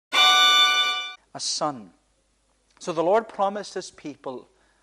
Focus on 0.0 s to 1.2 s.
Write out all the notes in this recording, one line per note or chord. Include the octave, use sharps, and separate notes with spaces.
F#5 D6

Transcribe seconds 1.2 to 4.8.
a son. So the Lord promised his people